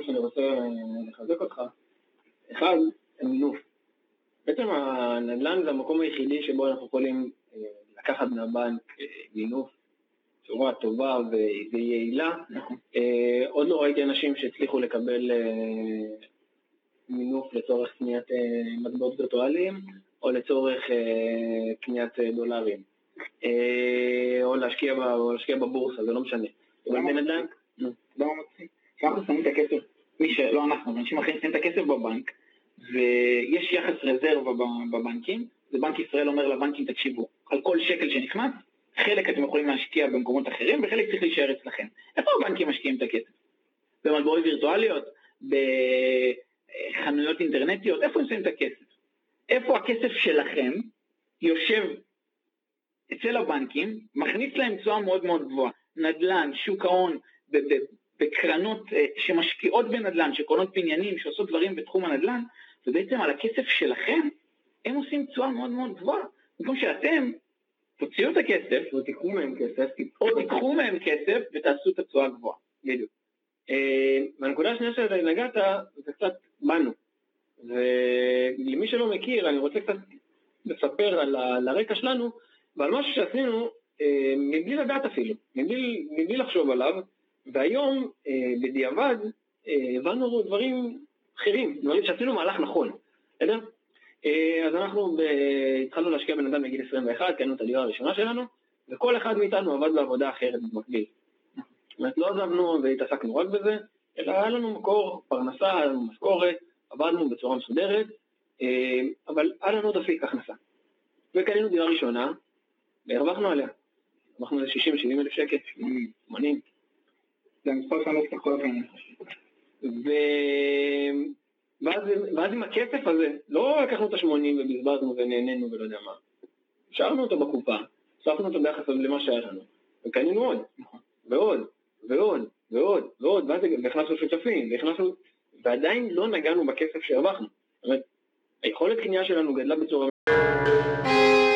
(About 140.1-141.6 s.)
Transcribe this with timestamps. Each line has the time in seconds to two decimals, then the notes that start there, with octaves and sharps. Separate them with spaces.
140.27 B1 C#3 D4 A#4
140.66 A4
141.05 C4 G4 G#4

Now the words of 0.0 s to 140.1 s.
שאני רוצה לחזק אותך. אחד, מינוף. בעצם הנדל"ן זה המקום היחידי שבו אנחנו יכולים אה, לקחת מהבנק אה, מינוף בצורה טובה ויעילה. אה, עוד לא ראיתי אנשים שהצליחו לקבל מינוף לצורך קניית מטבעות וירטואליים או לצורך קניית דולרים. או להשקיע, או להשקיע בבורסה, זה לא משנה. אבל בנדל"ן... למה מצחיק? כשאנחנו שמים את הכסף, מי שלא אנחנו, אנשים אחרים שמים את הכסף בבנק, ויש יחס רזרבה בבנקים, ובנק ישראל אומר לבנקים, תקשיבו, על כל שקל שנכנס, חלק אתם יכולים להשקיע במקומות אחרים, וחלק צריך להישאר אצלכם. איפה הבנקים משקיעים את הכסף? במטבעות וירטואליות? בחנויות אינטרנטיות? איפה הם שמים את הכסף? איפה הכסף שלכם יושב אצל הבנקים, מכניס להם תשואה מאוד מאוד גבוהה. נדל"ן, שוק ההון, בקרנות אה, שמשקיעות בנדל"ן, שקונות בניינים, שעושות דברים בתחום הנדל"ן, ובעצם על הכסף שלכם, הם עושים תשואה מאוד מאוד גבוהה. במקום שאתם תוציאו את הכסף, או תיקחו מהם כסף, או תיקחו מהם כסף ותעשו את התשואה הגבוהה. בדיוק. והנקודה השנייה שנגעת זה קצת בנו. ולמי שלא מכיר, אני רוצה קצת לספר על, הרקע שלנו ועל משהו שעשינו אה, מבלי לדעת אפילו, מבלי, מבלי לחשוב עליו, והיום אה, בדיעבד אה, הבנו דברים אחרים, דברים שעשינו מהלך נכון, בסדר? אה, אז אנחנו ב... התחלנו להשקיע בן אדם בגיל 21, קנינו את הדירה הראשונה שלנו, וכל אחד מאיתנו עבד בעבודה אחרת במקביל. זאת אומרת, לא עזבנו והתעסקנו רק בזה, אלא היה לנו מקור פרנסה, היה לנו משכורת, עבדנו בצורה מסודרת, אה, אבל היה לנו עוד אפיק הכנסה. וקנינו דירה ראשונה, והרווחנו עליה. הרווחנו איזה 60-70 אלף שקל, 80. זה מספר שאני לא כל הזמן. ואז, ואז עם הכסף הזה, לא לקחנו את ה-80 ובזבזנו ונהנינו ולא יודע מה. השארנו אותו בקופה, הוספנו אותו ביחס למה שהיה לנו, וקנינו עוד, ועוד, ועוד, ועוד, ועוד, ואז הכנסנו שותפים, והכנסנו, ועדיין לא נגענו בכסף שהרווחנו. זאת אומרת, היכולת קנייה שלנו גדלה בצורה